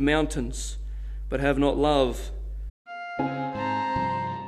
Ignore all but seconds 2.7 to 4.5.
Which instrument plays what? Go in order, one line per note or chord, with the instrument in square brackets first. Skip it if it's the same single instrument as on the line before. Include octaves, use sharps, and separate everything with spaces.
[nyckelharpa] F5
[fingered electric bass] C#3 [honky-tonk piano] C4 G#5
[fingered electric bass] G#2 [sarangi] C5 [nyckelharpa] A5 A#5
[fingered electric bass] G2 C3 F3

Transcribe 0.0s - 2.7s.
mountains, but have not love,